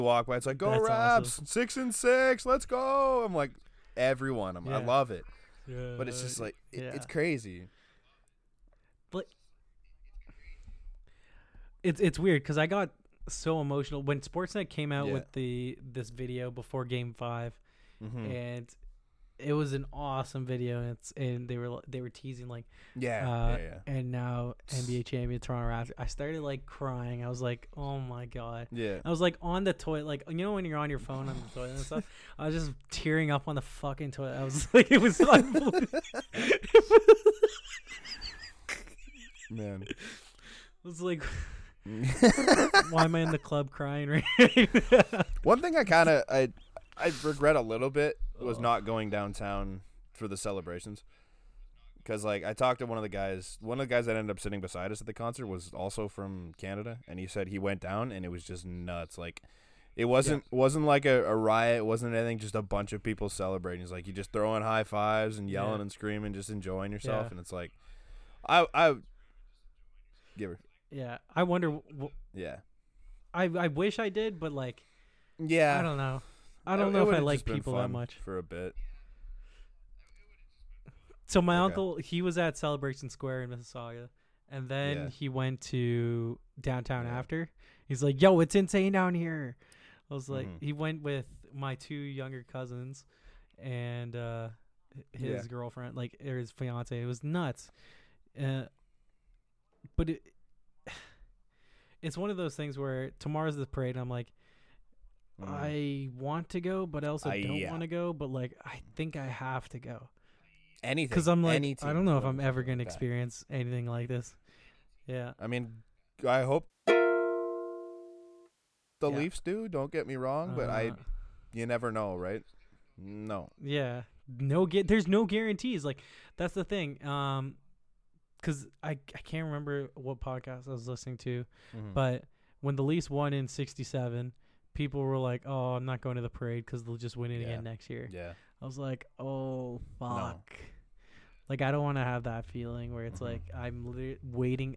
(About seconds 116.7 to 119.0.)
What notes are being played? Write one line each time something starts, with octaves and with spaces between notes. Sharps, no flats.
F4 A#4 E5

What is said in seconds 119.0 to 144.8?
the Yeah. Leafs do. Don't get me wrong, but I, Uh, you never know, right? No. yeah, no get. There's no guarantees. Like that's the thing. Um, because I I can't remember what podcast I was listening to, Mhm. but when the Leafs won in '67, people were like, "Oh, I'm not going to the parade because they'll just win it Yeah. again next year." yeah, I was like, "Oh fuck." Like I don't want to have that feeling where it's Mhm. like I'm waiting